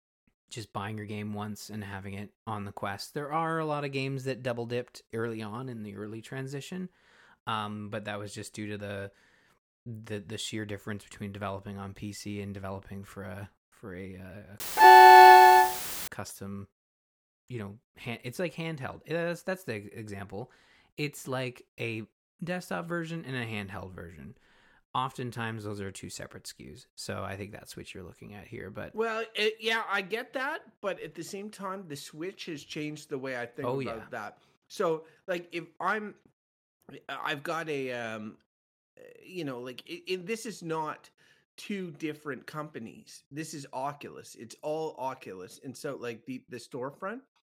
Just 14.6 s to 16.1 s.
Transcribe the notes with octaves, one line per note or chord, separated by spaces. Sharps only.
F#4 A5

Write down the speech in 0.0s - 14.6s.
just buying your game once and having it on the Quest. There are a lot of games that double dipped early on in the early transition, um, but that was just due to the the the sheer difference between developing on PC and developing for a for a, a